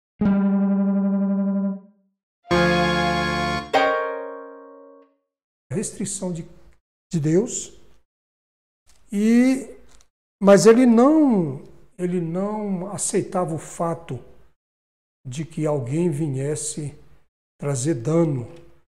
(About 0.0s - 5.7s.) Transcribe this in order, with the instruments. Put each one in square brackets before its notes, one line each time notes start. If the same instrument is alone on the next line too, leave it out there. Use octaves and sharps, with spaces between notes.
[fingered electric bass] G3 G#3
[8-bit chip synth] D2 F4 C#6 [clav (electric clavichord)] F3 [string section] F5 G#5
[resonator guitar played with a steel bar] C#4 A#4 C5 C#5 D#5 G5